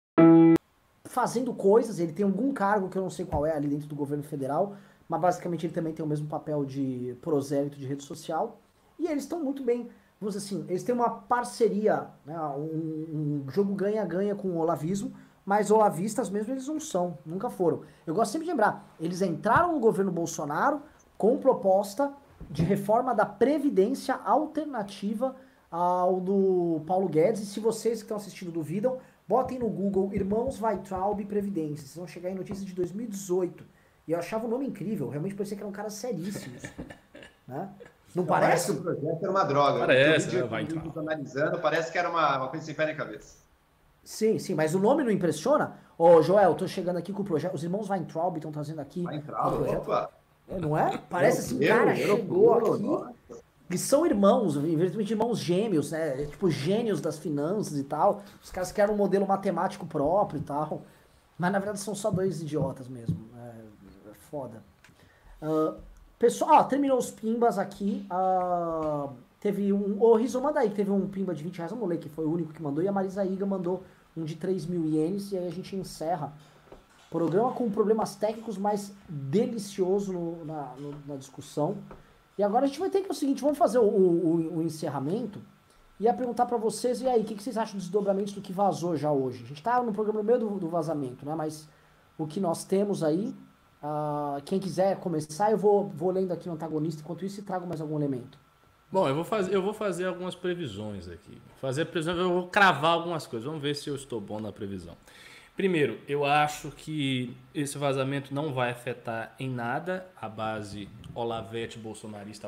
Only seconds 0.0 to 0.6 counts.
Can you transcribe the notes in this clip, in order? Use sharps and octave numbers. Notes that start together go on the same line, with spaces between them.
E3 E4